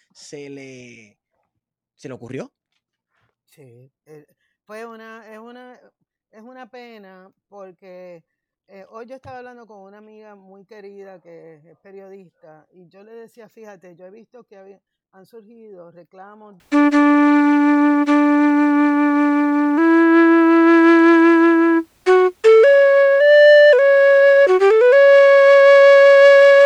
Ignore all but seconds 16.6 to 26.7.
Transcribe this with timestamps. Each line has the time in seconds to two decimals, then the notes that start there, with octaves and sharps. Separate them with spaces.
16.72 D4
16.92 D4
18.07 D4
19.78 E4
22.07 F#4
22.44 A4
22.64 C#5
23.20 D5
23.73 B4
23.79 C#5
24.48 F#4
24.60 G4
24.71 A4
24.81 B4
24.92 C#5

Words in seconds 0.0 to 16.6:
se le, se le ocurrió. Sí, eh, fue una, es una, es una pena porque eh, hoy yo estaba hablando con una amiga muy querida que es periodista y yo le decía, fíjate, yo he visto que había- han surgido reclamos